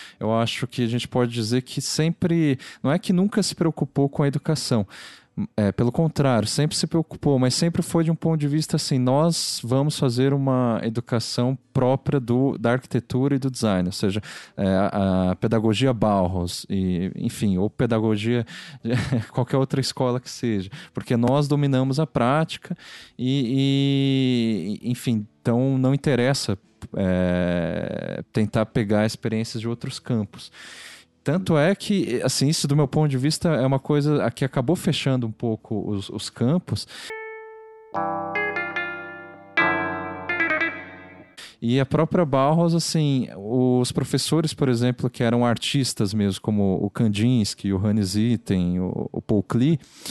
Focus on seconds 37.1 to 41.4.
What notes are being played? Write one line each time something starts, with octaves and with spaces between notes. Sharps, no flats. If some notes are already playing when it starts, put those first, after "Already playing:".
Already playing: A4
G2 E3
G#4
F4
F4
F#2 D3 F3 E4
F4
E4
D#4
E4